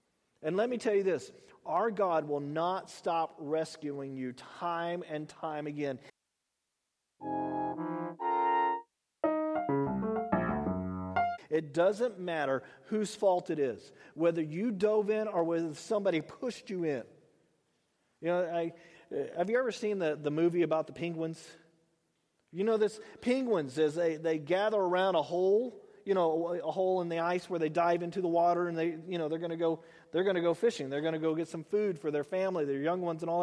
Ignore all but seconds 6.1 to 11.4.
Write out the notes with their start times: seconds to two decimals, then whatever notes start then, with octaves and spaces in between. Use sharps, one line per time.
7.22 F2 C3 D#4 G#5
7.76 E3 F3 D#4
8.21 C#4 F4 A4 A#4 G5 A#5
9.24 D#4
9.55 F5
9.69 C#3
9.86 C2
10.02 A3
10.16 F5
10.32 A#1
10.48 D2
10.66 F#2
11.16 F5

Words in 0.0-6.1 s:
And let me tell you this our God will not stop rescuing you time and time again.